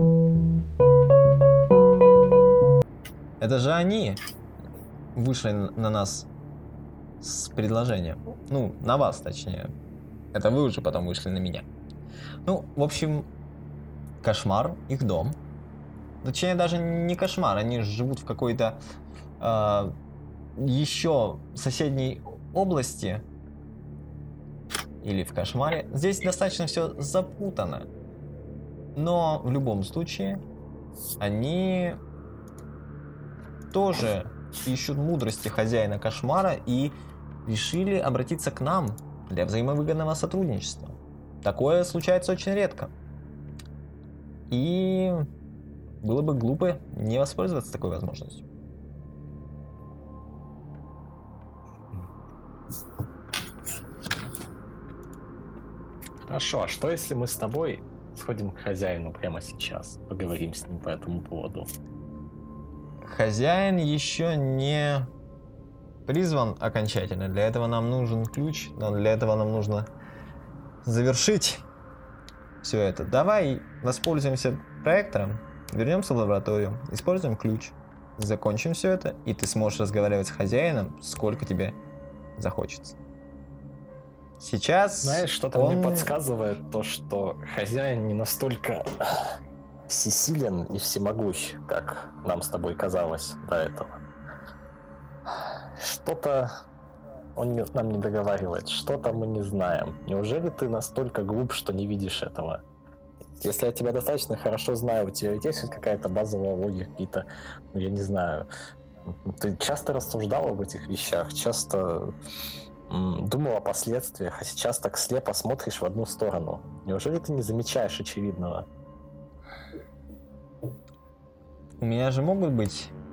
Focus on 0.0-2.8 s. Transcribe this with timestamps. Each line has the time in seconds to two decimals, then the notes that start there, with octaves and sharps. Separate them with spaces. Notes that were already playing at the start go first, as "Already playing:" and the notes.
Already playing: E3 B4
0.35 D#2
0.80 C#3 B4
1.10 C#5
1.25 C#2
1.41 C#5
1.71 F#3 B4
2.01 B4
2.16 C#2
2.32 B4
2.62 C#3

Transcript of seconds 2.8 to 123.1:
Это же они вышли на нас с предложением. Ну, на вас, точнее. Это вы уже потом вышли на меня. Ну, в общем, кошмар, их дом. Точнее, даже не кошмар, они живут в какой-то э, еще соседней области или в кошмаре. Здесь достаточно все запутано. Но в любом случае, они тоже ищут мудрости хозяина кошмара и решили обратиться к нам для взаимовыгодного сотрудничества. Такое случается очень редко. И было бы глупо не воспользоваться такой возможностью. Хорошо, а что если мы с тобой сходим к хозяину прямо сейчас? Поговорим с ним по этому поводу. Хозяин еще не призван окончательно. Для этого нам нужен ключ, но для этого нам нужно завершить все это. Давай воспользуемся проектором, вернемся в лабораторию, используем ключ, закончим все это, и ты сможешь разговаривать с хозяином, сколько тебе захочется. Сейчас Знаешь, что-то он... мне подсказывает то, что хозяин не настолько всесилен и всемогущ, как нам с тобой казалось до этого. Что-то он не- нам не договаривает, что-то мы не знаем. Неужели ты настолько глуп, что не видишь этого? Если я тебя достаточно хорошо знаю, у тебя ведь есть какая-то базовая логика, какие-то, ну, я не знаю, ты часто рассуждал об этих вещах, часто думал о последствиях, а сейчас так слепо смотришь в одну сторону. Неужели ты не замечаешь очевидного? У меня же могут быть